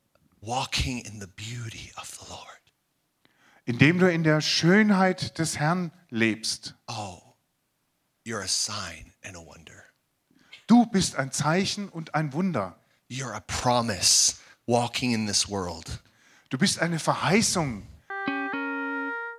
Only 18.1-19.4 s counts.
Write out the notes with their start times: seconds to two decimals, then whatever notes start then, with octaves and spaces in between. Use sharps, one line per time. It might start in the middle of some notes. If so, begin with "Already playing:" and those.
Already playing: G4
18.28 C#4
18.53 C#4 A#4